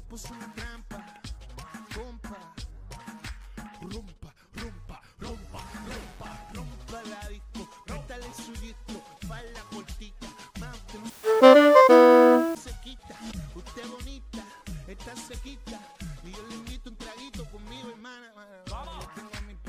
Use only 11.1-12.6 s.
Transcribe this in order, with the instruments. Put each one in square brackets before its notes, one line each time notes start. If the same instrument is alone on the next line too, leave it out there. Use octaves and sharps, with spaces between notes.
[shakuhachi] A4
[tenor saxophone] C4 [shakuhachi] D5
[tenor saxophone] D4
C5
[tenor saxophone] B3 [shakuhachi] E4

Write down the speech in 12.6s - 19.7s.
se quita. Usted bonita, está sequita. Y yo le